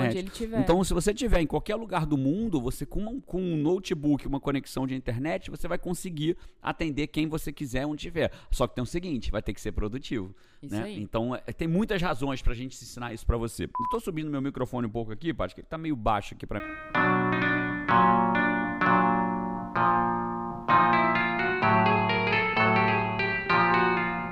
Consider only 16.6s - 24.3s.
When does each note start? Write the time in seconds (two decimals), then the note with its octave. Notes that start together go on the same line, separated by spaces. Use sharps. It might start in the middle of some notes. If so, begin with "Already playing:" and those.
Already playing: D#4
16.95 B2 F#3 D4
17.32 D#4
17.42 D4
17.89 A#2 F#3 C#4
18.35 D4
18.81 A#2 F#3 D4
19.76 A#2 F3
20.68 A#2 F3 D#4
20.93 E4
21.15 F4
21.39 F#4
21.62 A2 F#3 G4
21.86 G#4
22.09 A#4
22.27 G#4
22.33 A4
22.57 A2 F#3 A4
22.76 G4
22.88 G#4
23.19 G4
23.50 A#2 F3 G4
23.74 F#4
23.97 F4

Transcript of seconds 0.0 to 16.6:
De onde ele tiver. Então, se você tiver em qualquer lugar do mundo, você com um, com um notebook e uma conexão de internet, você vai conseguir atender quem você quiser onde tiver. Só que tem o seguinte, vai ter que ser produtivo. Isso né? aí. Então, é, tem muitas razões pra gente ensinar isso pra você. Estou subindo meu microfone um pouco aqui, Paty, que ele tá meio baixo aqui para